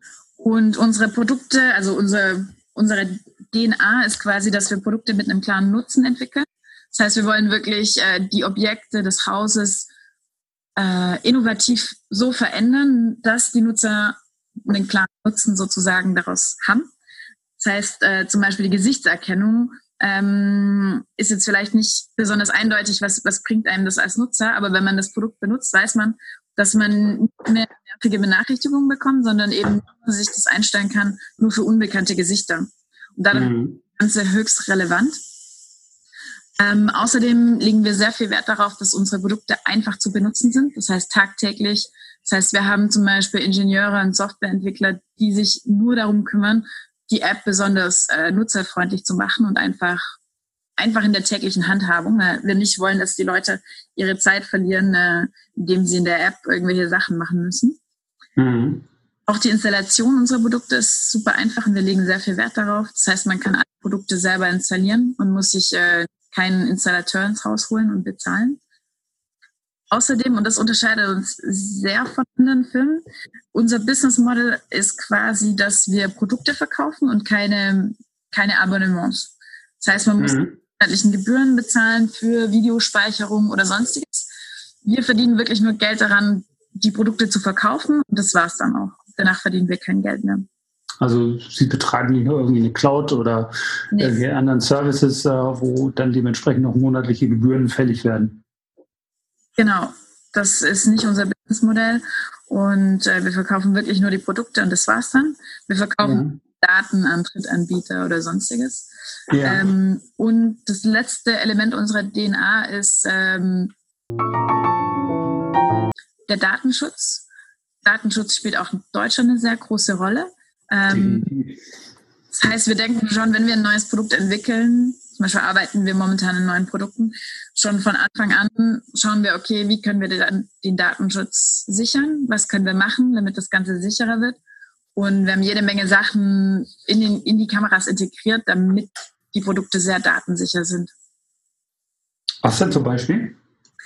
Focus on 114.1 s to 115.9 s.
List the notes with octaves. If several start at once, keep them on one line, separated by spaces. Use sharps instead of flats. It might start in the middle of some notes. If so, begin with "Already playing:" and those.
Already playing: A#2
A3 C#6 E6
A#2 A#5 D6
A#2 A5 C#6
F3 A5 C#6
G2
C#4
E3
C#3
C#4
F3 G5 A#5
A2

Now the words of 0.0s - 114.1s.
Und unsere Produkte, also unsere, unsere DNA ist quasi, dass wir Produkte mit einem klaren Nutzen entwickeln. Das heißt, wir wollen wirklich äh, die Objekte des Hauses äh, innovativ so verändern, dass die Nutzer einen klaren Nutzen sozusagen daraus haben. Das heißt, äh, zum Beispiel die Gesichtserkennung ähm, ist jetzt vielleicht nicht besonders eindeutig, was, was bringt einem das als Nutzer, aber wenn man das Produkt benutzt, weiß man, dass man nicht mehr nervige Benachrichtigungen bekommt, sondern eben sich das einstellen kann, nur für unbekannte Gesichter. Und dadurch mhm. ist das Ganze höchst relevant. Ähm, außerdem legen wir sehr viel Wert darauf, dass unsere Produkte einfach zu benutzen sind, das heißt tagtäglich. Das heißt, wir haben zum Beispiel Ingenieure und Softwareentwickler, die sich nur darum kümmern, die App besonders äh, nutzerfreundlich zu machen und einfach einfach in der täglichen Handhabung. Weil wir nicht wollen, dass die Leute ihre Zeit verlieren, äh, indem sie in der App irgendwelche Sachen machen müssen. Mhm. Auch die Installation unserer Produkte ist super einfach und wir legen sehr viel Wert darauf. Das heißt, man kann alle Produkte selber installieren und muss sich äh, keinen Installateur ins Haus holen und bezahlen. Außerdem, und das unterscheidet uns sehr von anderen Firmen, unser Business Model ist quasi, dass wir Produkte verkaufen und keine, keine Abonnements. Das heißt, man muss mhm. monatlichen Gebühren bezahlen für Videospeicherung oder sonstiges. Wir verdienen wirklich nur Geld daran, die Produkte zu verkaufen und das war's dann auch. Danach verdienen wir kein Geld mehr. Also Sie betreiben nicht nur irgendwie eine Cloud oder nee. irgendwelche anderen Services, äh, wo dann dementsprechend noch monatliche Gebühren fällig werden. Genau, das ist nicht unser Businessmodell und äh, wir verkaufen wirklich nur die Produkte und das war's dann. Wir verkaufen ja. Daten an Drittanbieter oder sonstiges. Ja. Ähm, und das letzte Element unserer DNA ist ähm,